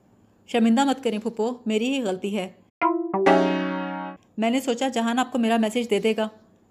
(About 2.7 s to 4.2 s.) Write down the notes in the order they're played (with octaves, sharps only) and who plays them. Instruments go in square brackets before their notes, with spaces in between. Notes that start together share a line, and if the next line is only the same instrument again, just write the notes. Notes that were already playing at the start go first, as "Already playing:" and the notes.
[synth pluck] E4 F4
G3
[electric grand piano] F#3 C#4 D#4 [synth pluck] G4 G#4 E5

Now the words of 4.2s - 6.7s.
میں نے سوچا جہان آپ کو میرا میسج دے دے گا۔